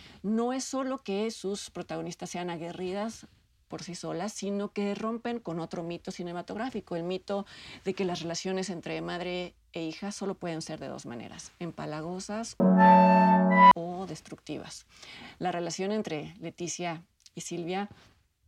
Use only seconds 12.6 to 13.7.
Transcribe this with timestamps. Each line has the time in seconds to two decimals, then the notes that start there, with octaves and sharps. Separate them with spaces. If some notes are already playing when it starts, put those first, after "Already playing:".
Already playing: F#2 F#3 A3
12.78 A5
13.51 B5